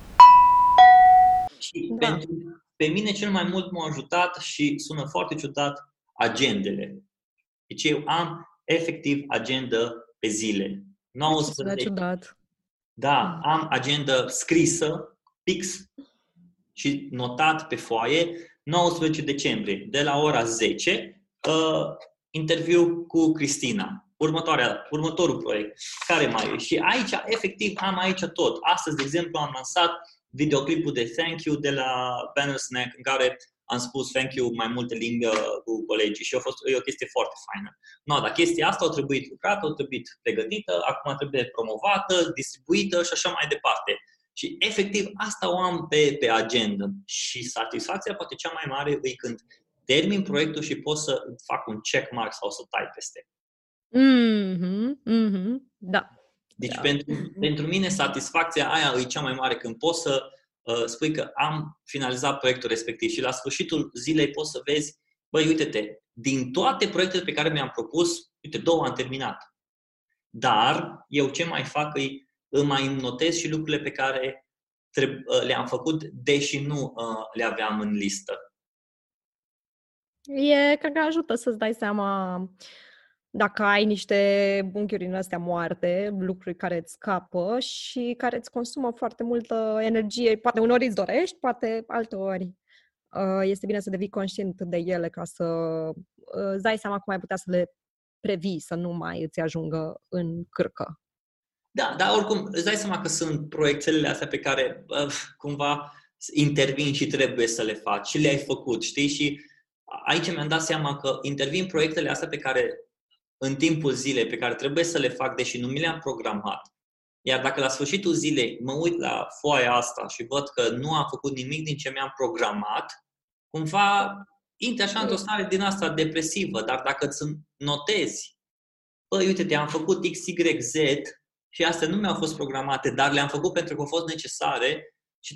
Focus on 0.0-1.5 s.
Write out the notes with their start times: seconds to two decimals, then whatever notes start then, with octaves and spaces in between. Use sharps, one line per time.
0.20 B5
0.78 F#5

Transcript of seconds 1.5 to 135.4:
Și da. pentru, pe mine cel mai mult m-a ajutat și sună foarte ciudat agendele. Deci eu am efectiv agenda pe zile. 19. ciudat. Da, am agenda scrisă, fix și notat pe foaie, 19 decembrie, de la ora 10, uh, interviu cu Cristina. următoarea, următorul proiect, care mai e? Și aici, efectiv, am aici tot. Astăzi, de exemplu, am lansat videoclipul de Thank You de la Banner Snack, în care am spus thank you mai multe limbi uh, cu colegii și a fost e o chestie foarte faină. No, dar chestia asta a trebuit lucrată, a trebuit pregătită, acum trebuie promovată, distribuită și așa mai departe. Și efectiv asta o am pe, pe agenda și satisfacția poate cea mai mare e când termin proiectul și pot să fac un check mark sau să tai peste. Mm-hmm, mm-hmm, da. Deci da. Pentru, pentru mine satisfacția aia e cea mai mare când pot să uh, spui că am finalizat proiectul respectiv și la sfârșitul zilei poți să vezi, băi, uite-te, din toate proiectele pe care mi-am propus, uite, două am terminat. Dar eu ce mai fac e îmi mai notez și lucrurile pe care uh, le-am făcut, deși nu uh, le aveam în listă. E, cred că ajută să-ți dai seama dacă ai niște unchiuri în astea moarte, lucruri care îți scapă și care îți consumă foarte multă energie. Poate uneori îți dorești, poate alteori uh, este bine să devii conștient de ele ca să îți dai seama cum ai putea să le previi, să nu mai îți ajungă în cârcă. Da, dar oricum îți dai seama că sunt proiectele astea pe care uh, cumva intervin și trebuie să le faci și le-ai făcut, știi? Și aici mi-am dat seama că intervin proiectele astea pe care în timpul zilei, pe care trebuie să le fac, deși nu mi le-am programat. Iar dacă la sfârșitul zilei mă uit la foaia asta și văd că nu am făcut nimic din ce mi-am programat, cumva intri așa într-o stare din asta depresivă, dar dacă îți notezi, păi uite, te-am făcut X, Y, Z, și astea nu mi-au fost programate, dar le-am făcut pentru că au fost necesare și